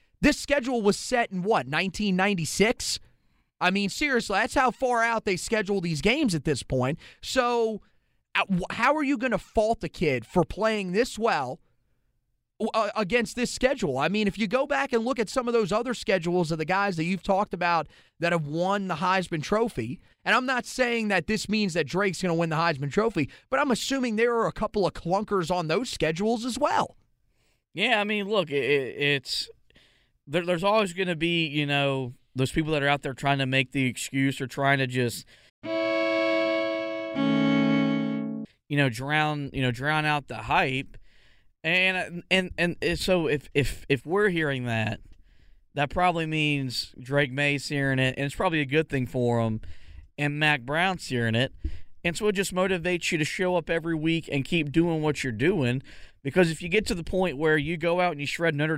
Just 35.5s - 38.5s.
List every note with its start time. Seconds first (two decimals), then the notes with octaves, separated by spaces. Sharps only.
35.66 E4 C#5
37.16 D#3 A3 C#4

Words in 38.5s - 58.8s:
you know, drown, you know, drown out the hype. And and and so if if if we're hearing that, that probably means Drake Maye's hearing it, and it's probably a good thing for him. And Mack Brown's hearing it. And so it just motivates you to show up every week and keep doing what you're doing. Because if you get to the point where you go out and you shred Notre